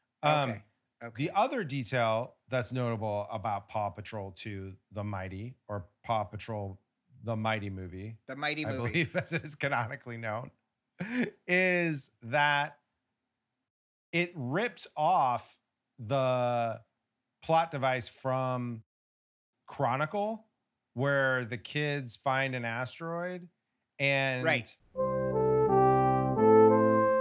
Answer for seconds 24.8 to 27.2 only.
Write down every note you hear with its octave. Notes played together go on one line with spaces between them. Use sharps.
C2 C3 G3 C5
A4
C2 C3 G3 C4 G4
A2 A3 C4 A4
C5